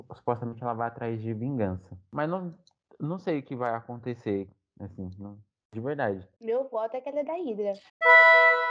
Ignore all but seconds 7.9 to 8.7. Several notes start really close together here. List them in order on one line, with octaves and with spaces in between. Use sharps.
E5 B4 B5